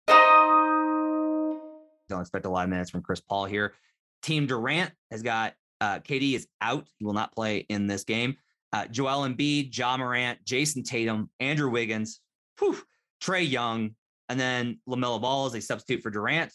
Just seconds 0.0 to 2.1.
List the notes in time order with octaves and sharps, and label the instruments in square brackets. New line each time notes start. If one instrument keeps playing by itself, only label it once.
[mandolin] D#4 C5 D#5